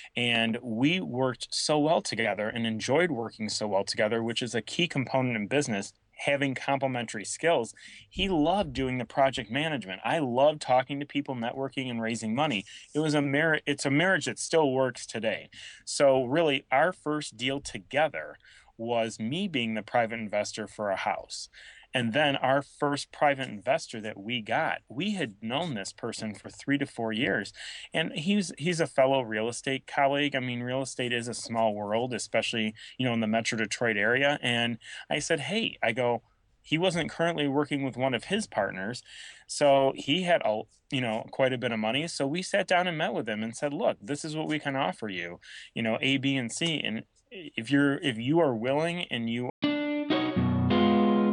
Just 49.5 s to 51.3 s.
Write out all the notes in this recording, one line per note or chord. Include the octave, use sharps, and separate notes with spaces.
D4
D#4 F#4 C5 C#5
F#2 B2
G#3 B3 F4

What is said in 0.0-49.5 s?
And we worked so well together and enjoyed working so well together, which is a key component in business having complementary skills. He loved doing the project management. I loved talking to people, networking, and raising money. It was a marriage. It's a marriage that still works today. So really, our first deal together was me being the private investor for a house. And then our first private investor that we got, we had known this person for three to four years. And he's he's a fellow real estate colleague. I mean, real estate is a small world, especially, you know, in the Metro Detroit area. And I said, Hey, I go, he wasn't currently working with one of his partners so he had a you know quite a bit of money so we sat down and met with him and said look this is what we can offer you you know a b and c and if you're if you are willing and you